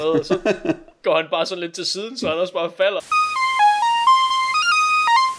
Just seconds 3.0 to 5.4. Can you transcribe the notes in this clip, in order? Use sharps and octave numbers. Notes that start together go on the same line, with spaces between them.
D#6
C6
G#5
A#5
C6
C6
D#6
F6
D#6
A#5
C6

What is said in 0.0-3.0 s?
noget. Og så går han bare sådan lidt til siden, så han også bare falder.